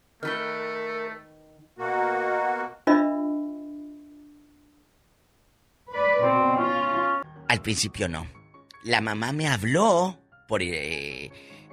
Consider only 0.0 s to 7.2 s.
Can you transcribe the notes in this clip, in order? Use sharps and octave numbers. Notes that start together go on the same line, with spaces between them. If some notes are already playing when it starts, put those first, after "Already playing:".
D#3 A3 A#4 B4 G5
B2 A#3 F#4
D4 F4 A#4 D#5 E5 B5
B4 D5
B2 C4
C#4 F4